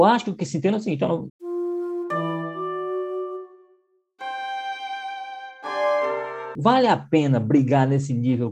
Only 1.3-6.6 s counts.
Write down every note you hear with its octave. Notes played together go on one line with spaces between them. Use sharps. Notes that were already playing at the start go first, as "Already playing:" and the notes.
F4
E3 D5
F#4
C5 G5
D3 G4 D5 G#5 C6
C3 A4 A#4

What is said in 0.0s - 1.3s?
acho que o que se entende é o seguinte: então,